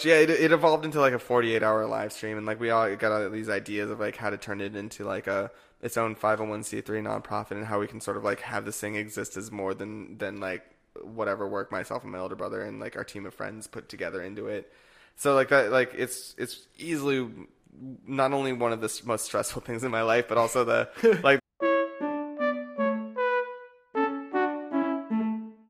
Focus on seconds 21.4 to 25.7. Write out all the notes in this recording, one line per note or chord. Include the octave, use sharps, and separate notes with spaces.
E4 C#5
D4
B3 D5
A3 C#5
B4
C#4 A4
D4 F#4
C#4 E4
A3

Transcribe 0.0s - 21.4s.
Yeah, it, it evolved into like a 48 hour live stream, and like we all got all these ideas of like how to turn it into like a its own 501c3 nonprofit, and how we can sort of like have this thing exist as more than than like whatever work myself and my older brother and like our team of friends put together into it. So like that, like it's it's easily not only one of the most stressful things in my life, but also the like